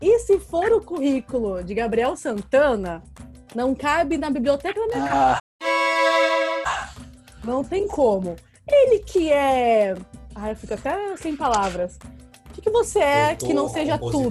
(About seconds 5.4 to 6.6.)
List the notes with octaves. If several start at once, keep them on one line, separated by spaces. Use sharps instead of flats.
E4 C#5